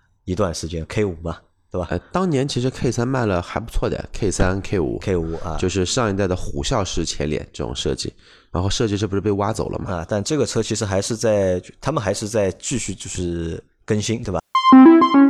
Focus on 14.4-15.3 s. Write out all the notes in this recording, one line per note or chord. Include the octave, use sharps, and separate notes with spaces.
C6
C4
E4
C6
C#4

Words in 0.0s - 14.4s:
一段时间 K 五嘛，对吧？哎，当年其实 K 三卖了还不错的，K 三 K 五 K 五啊，就是上一代的虎啸式前脸这种设计，然后设计师不是被挖走了嘛？啊，但这个车其实还是在，他们还是在继续就是更新，对吧？